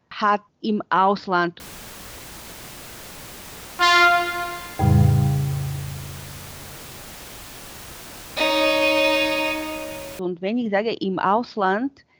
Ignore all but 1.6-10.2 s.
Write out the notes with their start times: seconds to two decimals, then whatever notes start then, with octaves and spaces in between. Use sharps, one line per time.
3.80 F4
4.79 F2 A2 C#3 G3
8.37 D#4 C#5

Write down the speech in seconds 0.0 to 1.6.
hat im Ausland.